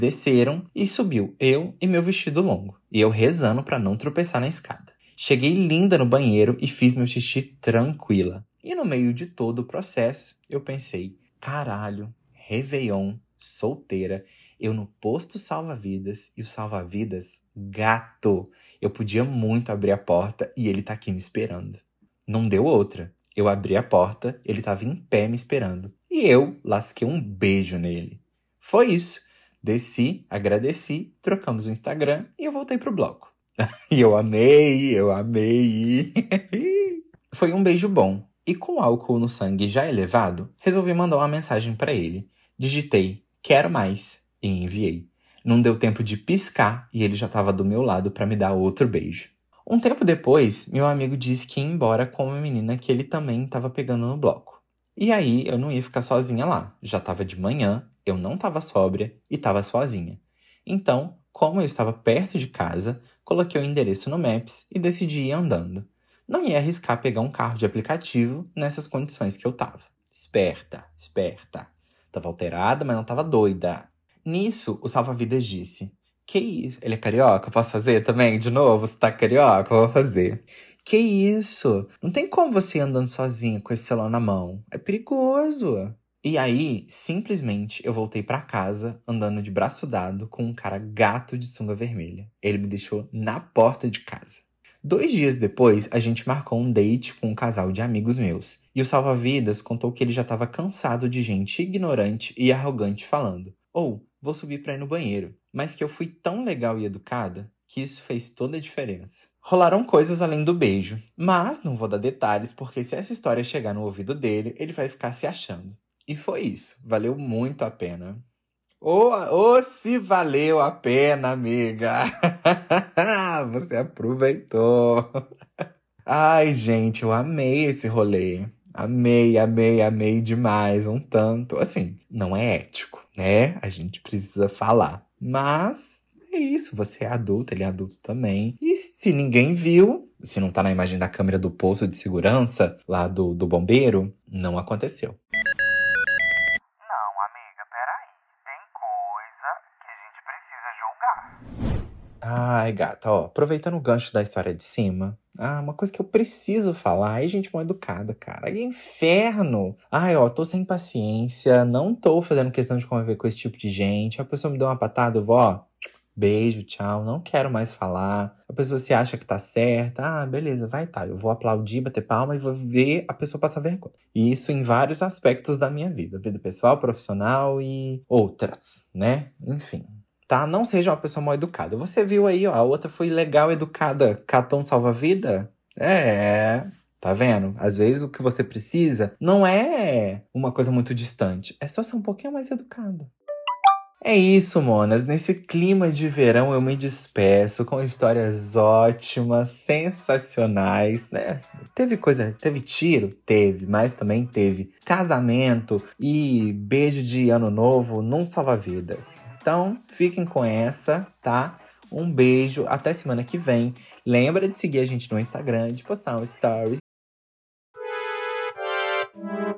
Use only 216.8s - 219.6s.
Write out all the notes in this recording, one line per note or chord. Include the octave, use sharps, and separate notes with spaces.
G#4 A4 B4
G4 A4 C5 D5 F5 G5
G3 G#3 E4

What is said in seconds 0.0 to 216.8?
desceram e subiu eu e meu vestido longo, e eu rezando para não tropeçar na escada. Cheguei linda no banheiro e fiz meu xixi tranquila. E no meio de todo o processo, eu pensei: caralho, Réveillon, solteira, eu no posto salva-vidas e o salva-vidas, gato. Eu podia muito abrir a porta e ele tá aqui me esperando. Não deu outra. Eu abri a porta, ele estava em pé me esperando. E eu lasquei um beijo nele. Foi isso. Desci, agradeci, trocamos o Instagram e eu voltei pro bloco. e eu amei, eu amei. Foi um beijo bom. E com álcool no sangue já elevado, resolvi mandar uma mensagem para ele. Digitei quero mais e enviei. Não deu tempo de piscar e ele já estava do meu lado para me dar outro beijo. Um tempo depois, meu amigo disse que ia embora com uma menina que ele também estava pegando no bloco. E aí eu não ia ficar sozinha lá. Já estava de manhã, eu não estava sóbria e estava sozinha. Então, como eu estava perto de casa, coloquei o endereço no Maps e decidi ir andando. Não ia arriscar pegar um carro de aplicativo nessas condições que eu tava. Esperta, esperta. Tava alterada, mas não tava doida. Nisso, o salva-vidas disse: que isso? Ele é carioca? Posso fazer também? De novo? Você tá carioca? Eu vou fazer. Que isso? Não tem como você ir andando sozinho com esse celular na mão. É perigoso. E aí, simplesmente, eu voltei para casa andando de braço dado com um cara gato de sunga vermelha. Ele me deixou na porta de casa. Dois dias depois, a gente marcou um date com um casal de amigos meus. E o salva-vidas contou que ele já estava cansado de gente ignorante e arrogante falando: Ou, oh, vou subir pra ir no banheiro mas que eu fui tão legal e educada que isso fez toda a diferença. Rolaram coisas além do beijo, mas não vou dar detalhes porque se essa história chegar no ouvido dele, ele vai ficar se achando. E foi isso, valeu muito a pena. Oh, se valeu a pena, amiga! Você aproveitou! Ai, gente, eu amei esse rolê. Amei, amei, amei demais, um tanto. Assim, não é ético, né? A gente precisa falar. Mas é isso, você é adulto, ele é adulto também. E se ninguém viu, se não tá na imagem da câmera do posto de segurança lá do, do bombeiro, não aconteceu. Não, amiga, peraí. Tem coisa que a gente precisa julgar. Ai, gata, ó, aproveitando o gancho da história de cima, ah, uma coisa que eu preciso falar. Ai, gente mal educada, cara. Que inferno. Ai, ó, tô sem paciência. Não tô fazendo questão de conviver com esse tipo de gente. A pessoa me deu uma patada, eu vou, ó. Beijo, tchau, não quero mais falar. A pessoa se acha que tá certa. Ah, beleza, vai tá. Eu vou aplaudir, bater palma e vou ver a pessoa passar vergonha. E isso em vários aspectos da minha vida: vida pessoal, profissional e outras, né? Enfim tá? Não seja uma pessoa mal educada. Você viu aí, ó, a outra foi legal, educada, catou salva-vida? É, tá vendo? Às vezes o que você precisa não é uma coisa muito distante, é só ser um pouquinho mais educado. É isso, monas. Nesse clima de verão eu me despeço com histórias ótimas, sensacionais, né? Teve coisa, teve tiro? Teve, mas também teve casamento e beijo de ano novo num salva-vidas. Então, fiquem com essa, tá? Um beijo, até semana que vem. Lembra de seguir a gente no Instagram, de postar um stories